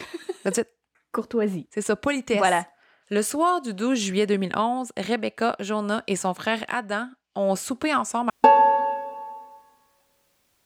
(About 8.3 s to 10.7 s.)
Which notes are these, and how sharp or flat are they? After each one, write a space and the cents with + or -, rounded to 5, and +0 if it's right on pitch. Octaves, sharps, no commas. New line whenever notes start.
C#5 +5 A5 +0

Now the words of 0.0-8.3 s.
That's it. Courtoisie. C'est ça, politesse. Voilà. Le soir du 12 juillet 2011, Rebecca, Jonah et son frère Adam ont soupé ensemble